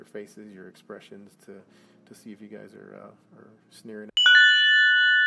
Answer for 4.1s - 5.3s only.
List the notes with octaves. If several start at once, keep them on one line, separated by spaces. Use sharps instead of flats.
F#7
F#6
A6